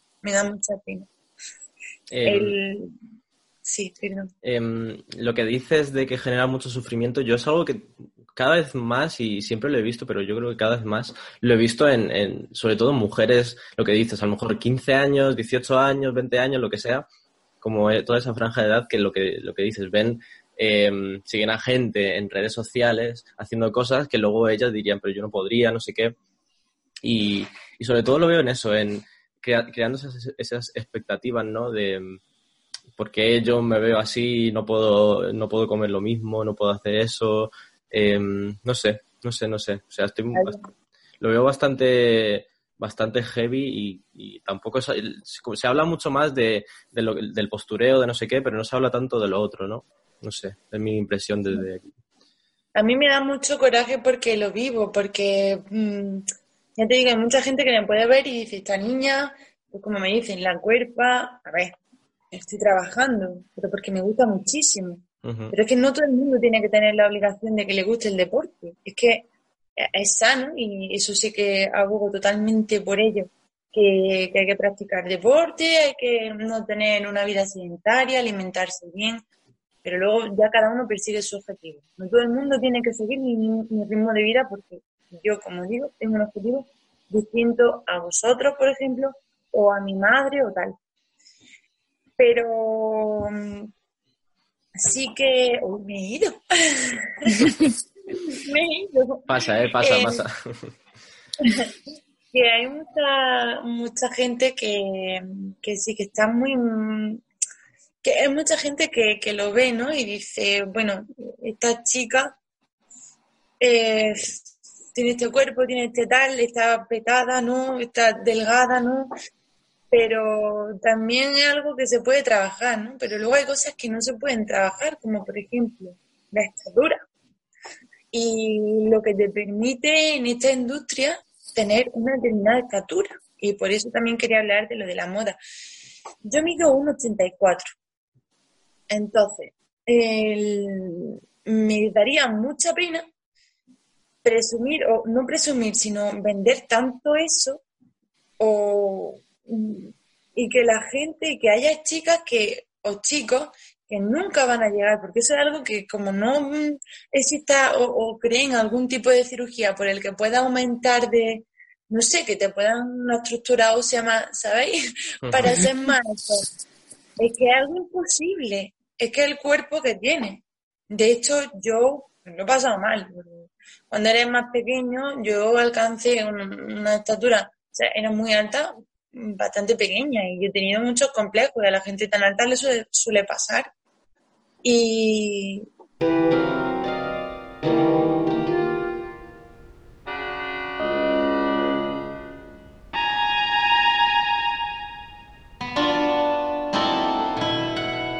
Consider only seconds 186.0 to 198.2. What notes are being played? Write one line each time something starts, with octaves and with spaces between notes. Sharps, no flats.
E3 G4 B4
F#3 C4 A#4 F5
D5 D#5 F5
D#3 E3 G3 A#3
A#3 G4
F4
C#3 D4 F#4
C#2 D#5
G#5 A#5
B3
D4 F4 F#4 D5
A#3 C4 D#4 E4 F#4 A4
B2 E4
F#5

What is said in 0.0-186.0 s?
Me da mucha pena. El, Sí, perdón. Em, lo que dices de que genera mucho sufrimiento, yo es algo que cada vez más, y siempre lo he visto, pero yo creo que cada vez más lo he visto en, sobre todo en mujeres, lo que dices, a lo mejor 15 años, 18 años, 20 años, lo que sea, como toda esa franja de edad que lo que, lo que dices, ven, em, siguen a gente en redes sociales haciendo cosas que luego ellas dirían, pero yo no podría, no sé qué. Y, y sobre todo lo veo en eso, en creando esas, esas expectativas, ¿no? De, porque yo me veo así, no puedo, no puedo comer lo mismo, no puedo hacer eso, em, no sé, no sé, no sé. O sea, estoy, lo veo bastante bastante heavy y, tampoco se, se, habla mucho más de, del postureo, de no sé qué, pero no se habla tanto de lo otro, ¿no? No sé, es mi impresión desde aquí. A mí me da mucho coraje porque lo vivo, porque mm, ya te digo, hay mucha gente que me puede ver y dice, esta niña, pues como me dicen, la cuerpa, a ver, estoy trabajando, pero porque me gusta muchísimo. Pero es que no todo el mundo tiene que tener la obligación de que le guste el deporte. Es que es sano y eso sí que abogo totalmente por ello. Que, hay que practicar deporte, hay que no tener una vida sedentaria, alimentarse bien, pero luego ya cada uno persigue su objetivo. No todo el mundo tiene que seguir mi, mi ritmo de vida porque yo, como digo, tengo un objetivo distinto a vosotros, por ejemplo, o a mi madre o tal pero sí que... Uy, me he ido. me he ido. Pasa, ¿eh? Pasa, eh, pasa. que hay mucha, mucha gente que, que sí, que está muy... que hay mucha gente que, que lo ve, ¿no? Y dice, bueno, esta chica eh, tiene este cuerpo, tiene este tal, está petada, ¿no? Está delgada, ¿no? Pero también es algo que se puede trabajar, ¿no? Pero luego hay cosas que no se pueden trabajar, como por ejemplo la estatura. Y lo que te permite en esta industria tener una determinada estatura. Y por eso también quería hablar de lo de la moda. Yo mido 1,84. Entonces, me daría mucha pena presumir, o no presumir, sino vender tanto eso o y que la gente, que haya chicas que, o chicos que nunca van a llegar, porque eso es algo que como no exista o, creen algún tipo de cirugía por el que pueda aumentar de, no sé, que te puedan una estructura ósea más, ¿sabéis? Para ser más. Es que es algo imposible, es que el cuerpo que tiene. De hecho, yo lo he pasado mal. Cuando eres más pequeño, yo alcancé una, estatura, o sea, era muy alta, bastante pequeña y he tenido muchos complejos. A la gente tan alta le suele, pasar. Y,